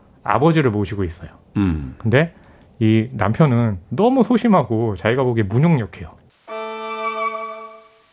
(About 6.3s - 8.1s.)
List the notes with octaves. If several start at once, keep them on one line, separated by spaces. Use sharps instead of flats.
A3 D6